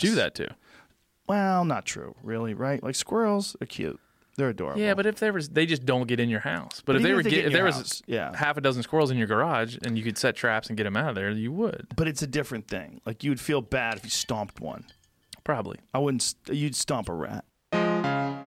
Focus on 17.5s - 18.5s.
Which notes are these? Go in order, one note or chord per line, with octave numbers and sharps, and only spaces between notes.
F3 G#3 D#5
C#3 F5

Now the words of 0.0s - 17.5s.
do that to. Well, not true, really, right? Like squirrels are cute. They're adorable. Yeah, but if there was, they just don't get in your house. But, But if they even were, if they get, get in if there your was house, yeah. half a dozen squirrels in your garage and you could set traps and get them out of there, you would but it's a different thing. Like you would feel bad if you stomped one. probably. I wouldn't. St- you'd stomp a rat.